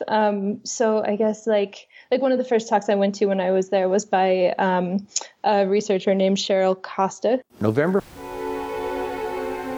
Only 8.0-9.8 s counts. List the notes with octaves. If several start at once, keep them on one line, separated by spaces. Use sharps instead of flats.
C#4 F#4 A4 B4
C4 C5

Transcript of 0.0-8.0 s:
Um, so I guess like like one of the first talks I went to when I was there was by um, a researcher named Cheryl Costa. November